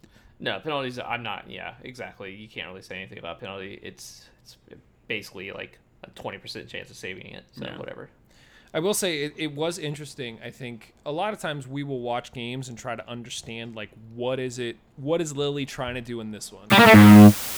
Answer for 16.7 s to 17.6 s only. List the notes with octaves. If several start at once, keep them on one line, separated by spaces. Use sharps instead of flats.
G3
A#3
A3
G#2